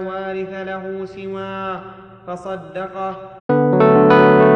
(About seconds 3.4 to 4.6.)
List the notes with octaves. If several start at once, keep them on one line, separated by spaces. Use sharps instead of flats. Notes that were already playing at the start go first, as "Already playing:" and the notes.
D3 B3 B4
F#3
A3 A4
D3
B3 B4
F#3
A3